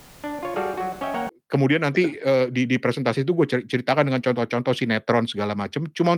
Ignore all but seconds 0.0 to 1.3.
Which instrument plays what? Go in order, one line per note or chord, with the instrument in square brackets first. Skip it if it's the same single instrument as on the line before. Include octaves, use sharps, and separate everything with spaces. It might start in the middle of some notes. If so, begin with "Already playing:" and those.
[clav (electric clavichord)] D4
F4 C#5
G3 F#4 G#4 A4 D5 F5
F#3 F#4
C#4 C#5 D#5 E5 G5
A#3 C#5 F#5 G5 A#5